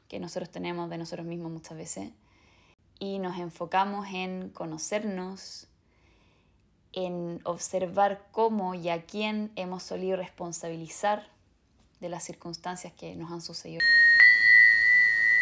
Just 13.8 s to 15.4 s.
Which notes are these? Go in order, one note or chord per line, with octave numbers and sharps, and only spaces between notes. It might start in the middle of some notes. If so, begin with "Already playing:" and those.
Already playing: A#6
B6